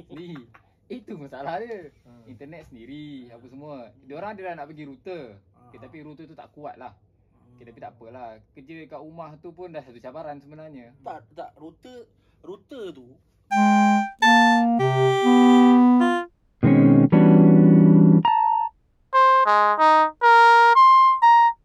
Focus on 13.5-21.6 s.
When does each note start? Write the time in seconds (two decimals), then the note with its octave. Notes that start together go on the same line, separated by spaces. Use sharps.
13.52 G#3 G5
14.22 A#3 A5
14.80 C3 G4
15.24 B3
16.00 F4
16.63 B2 D#3 G#3 C4 C#4
17.12 E3 G3 B3 C#4 D4 F#4
18.25 A5 A#5
19.14 C5
19.46 G#3
19.79 D#4
20.22 A#4
20.76 C6
21.22 A#5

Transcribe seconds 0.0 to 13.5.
Sendiri. Itu masalah dia. Ha. Internet sendiri apa semua. Dia orang dia dah nak bagi router. Okay, Ah. tapi router tu tak kuat lah. Okay, tapi tak apalah. Kerja kat rumah tu pun dah satu cabaran sebenarnya. Tak, tak. Router, router tu,